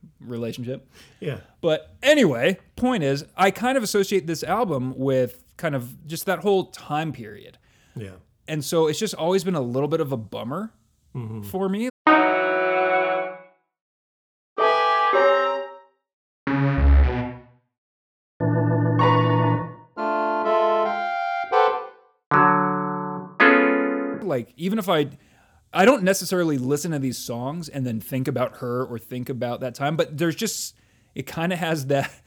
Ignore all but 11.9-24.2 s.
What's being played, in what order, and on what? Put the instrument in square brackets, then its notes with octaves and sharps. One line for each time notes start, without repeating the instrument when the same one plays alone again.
[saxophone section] E3 F#3 F#4 [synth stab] D#4
[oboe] G4 [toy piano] A4 E5 A5 [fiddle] B4 G#5
[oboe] C4 [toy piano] G4 C#5 G#5 [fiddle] A#5
[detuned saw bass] C#3
C#2
B2
[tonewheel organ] A#2 E3 D4
[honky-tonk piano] B4 A#5 C#6
[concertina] A3 D4 F4 F6
G#3 F4 A4 E5
F5 G5
G4 A4 B4 C5 F#5 G5
[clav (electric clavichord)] D3 F#3
G#3 B3 C#4 F4 G#4 A4